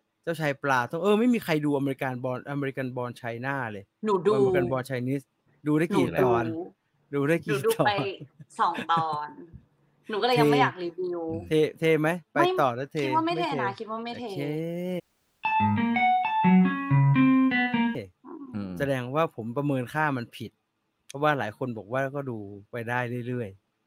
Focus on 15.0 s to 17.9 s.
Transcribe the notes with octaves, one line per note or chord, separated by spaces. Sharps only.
A5
G#2
A#3
F#5
A5
F#3
C#4
C#3
C4
B3
A#3